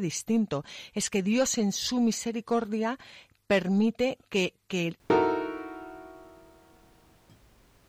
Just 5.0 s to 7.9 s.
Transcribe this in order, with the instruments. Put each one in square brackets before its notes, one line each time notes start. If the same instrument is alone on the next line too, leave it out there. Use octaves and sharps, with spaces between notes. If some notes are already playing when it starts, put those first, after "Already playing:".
[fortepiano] D#4 E4 F#4 A4 A#4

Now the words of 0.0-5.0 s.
distinto. Es que Dios en su misericordia permite que, que,